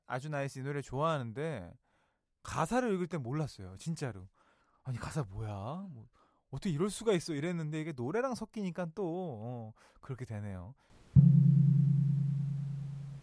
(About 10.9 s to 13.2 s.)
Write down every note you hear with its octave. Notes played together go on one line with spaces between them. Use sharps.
C#3 E3 F3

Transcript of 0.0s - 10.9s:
아주 nice 이 노래 좋아하는데 가사를 읽을 땐 몰랐어요. 진짜로. 아니 가사 뭐야? 뭐 어떻게 이럴 수가 있어 이랬는데 이게 노래랑 섞이니까 또 어, 그렇게 되네요.